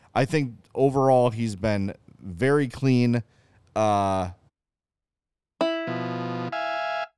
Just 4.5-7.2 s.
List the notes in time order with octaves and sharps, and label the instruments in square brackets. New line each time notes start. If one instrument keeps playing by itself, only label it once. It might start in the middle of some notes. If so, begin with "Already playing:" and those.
[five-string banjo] E4
[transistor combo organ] B2 F3
E5 F5 G#5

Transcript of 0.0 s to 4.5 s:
I think overall he's been very clean. Uh,